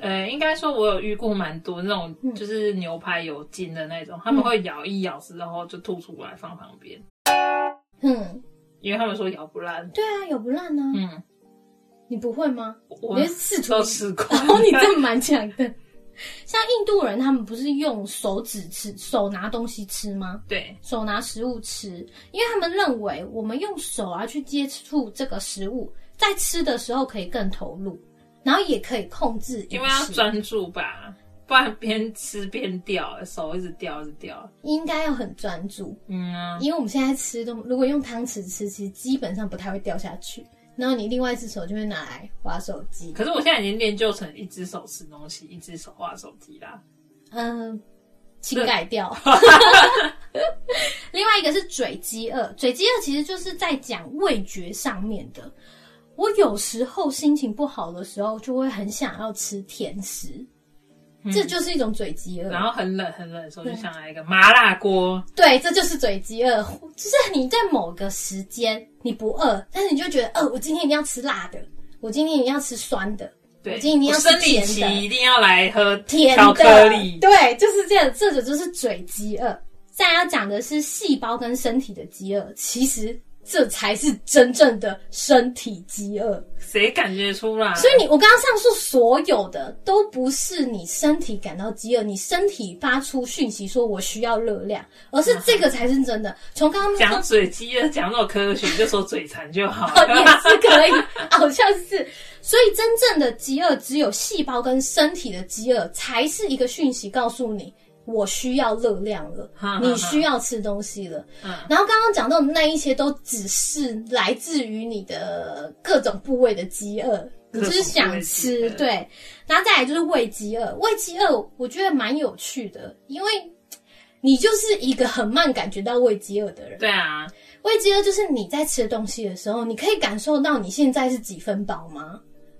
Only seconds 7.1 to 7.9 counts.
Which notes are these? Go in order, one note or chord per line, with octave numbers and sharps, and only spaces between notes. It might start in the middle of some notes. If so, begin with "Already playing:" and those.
D4 F#4 G#5